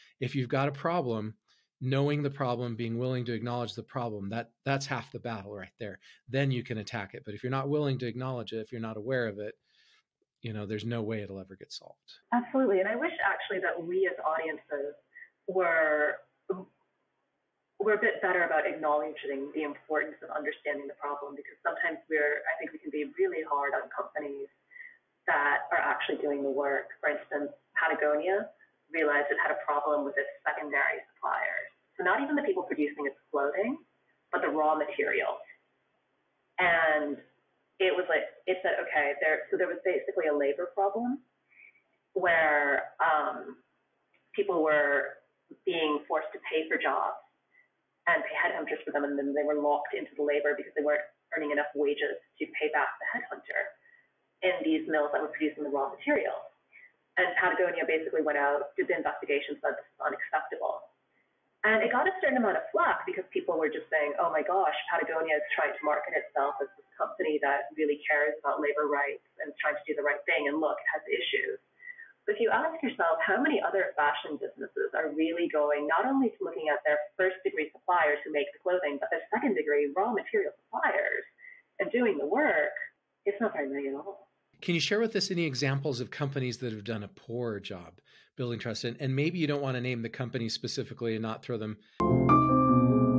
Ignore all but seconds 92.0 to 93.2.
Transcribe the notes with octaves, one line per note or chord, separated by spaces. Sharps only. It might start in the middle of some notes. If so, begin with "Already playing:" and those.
Already playing: D2 F3 G#3 C6
C3
D#4 D6
C4
B2
G#3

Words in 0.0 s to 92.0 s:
if you've got a problem, knowing the problem, being willing to acknowledge the problem, that that's half the battle right there. Then you can attack it. But if you're not willing to acknowledge it, if you're not aware of it, you know, there's no way it'll ever get solved. Absolutely. And I wish actually that we as audiences were we're a bit better about acknowledging the importance of understanding the problem because sometimes we're I think we can be really hard on companies that are actually doing the work. For instance, Patagonia realized it had a problem with its secondary suppliers. So not even the people producing its clothing, but the raw materials. And it was like it said, okay, there so there was basically a labor problem where um, people were being forced to pay for jobs and pay headhunters for them, and then they were locked into the labor because they weren't earning enough wages to pay back the headhunter in these mills that were producing the raw materials. And Patagonia basically went out, did the investigation, said this is unacceptable. And it got a certain amount of flack because people were just saying, oh my gosh, Patagonia is trying to market itself as this company that really cares about labor rights and is trying to do the right thing. And look, it has issues. But if you ask yourself, how many other fashion businesses are really going not only to looking at their first degree suppliers who make the clothing, but their second degree raw material suppliers and doing the work? It's not very many at all. Can you share with us any examples of companies that have done a poor job building trust? And, and maybe you don't want to name the company specifically and not throw them